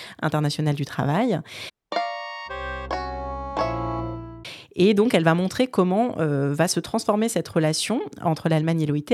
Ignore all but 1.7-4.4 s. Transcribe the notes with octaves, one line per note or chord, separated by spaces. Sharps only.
D5 F5 A#5 C#6
C2 G4 C5 C#5
C#4 F#4 C#5
A#1 F3 E4 C#5 E5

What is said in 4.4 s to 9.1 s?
Et donc elle va montrer comment va se transformer cette relation entre l'Allemagne et l'OIT